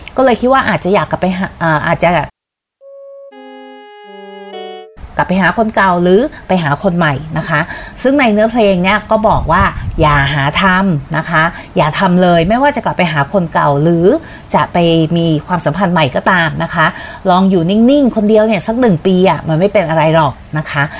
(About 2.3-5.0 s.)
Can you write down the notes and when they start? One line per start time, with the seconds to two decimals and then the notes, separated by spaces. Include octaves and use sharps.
2.82 C#5
3.32 C4 G#4
4.06 G3
4.53 F#4 A4 D#5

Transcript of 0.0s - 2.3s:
ก็เลยคิดว่าอาจจะอยากกลับไปหาอ่าอาจจะ